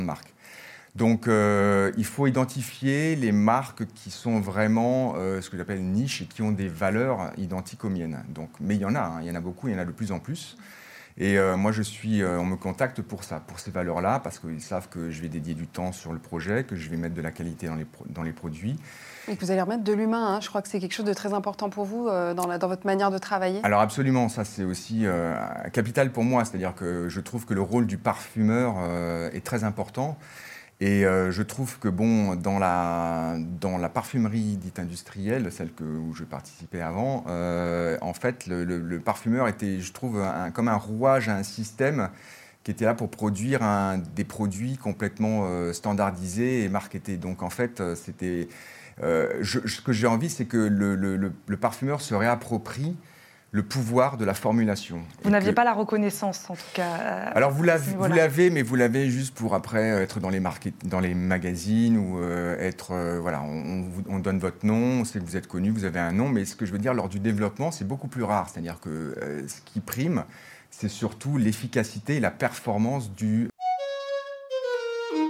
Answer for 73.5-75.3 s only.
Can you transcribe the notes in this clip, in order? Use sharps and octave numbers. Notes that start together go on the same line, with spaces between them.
F#5
C#5
C5
B4
A#4
D#4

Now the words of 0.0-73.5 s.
marques. Donc il faut identifier les marques qui sont vraiment ce que j'appelle niches et qui ont des valeurs identiques aux miennes. Donc, mais il y en a, hein, il y en a beaucoup, il y en a de plus en plus. Et moi, je suis, on me contacte pour ça, pour ces valeurs-là, parce qu'ils savent que je vais dédier du temps sur le projet, que je vais mettre de la qualité dans les, dans les produits, et que vous allez remettre de l'humain. Hein. Je crois que c'est quelque chose de très important pour vous euh, dans, dans, votre manière de travailler. Alors absolument, ça c'est aussi euh, capital pour moi. C'est-à-dire que je trouve que le rôle du parfumeur euh, est très important. Et je trouve que bon, dans la, dans la parfumerie dite industrielle, celle où je participais avant, en fait, le, parfumeur était, je trouve, comme un rouage à un système qui était là pour produire des produits complètement standardisés et marketés. Donc en fait, c'était euh, ce que j'ai envie, c'est que le, parfumeur se réapproprie le pouvoir de la formulation. Vous n'aviez pas la reconnaissance, en tout cas. Euh, Alors vous l'avez, mais vous l'avez juste pour après être dans les, dans les magazines ou euh, être, voilà, on, on, donne votre nom, on sait que vous êtes connu, vous avez un nom, mais ce que je veux dire, lors du développement, c'est beaucoup plus rare. C'est-à-dire que ce qui prime, c'est surtout l'efficacité et la performance du,